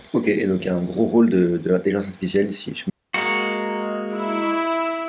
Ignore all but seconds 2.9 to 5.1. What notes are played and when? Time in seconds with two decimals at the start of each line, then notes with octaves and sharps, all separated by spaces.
3.14 G#3 A#3 F#4
4.13 E4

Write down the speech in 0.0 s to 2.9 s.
OK, et donc il y a un gros rôle de, de l'intelligence artificielle, si je